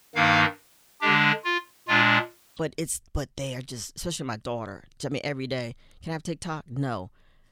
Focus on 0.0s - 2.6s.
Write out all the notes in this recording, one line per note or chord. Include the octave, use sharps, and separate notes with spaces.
G2 D#3 A#3 D#4 F5
D3 G#3 D4 G4
F4
A#2 G#3 D4 F4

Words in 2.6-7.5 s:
But it's but they are just, especially my daughter. I mean, every day, can I have TikTok? No.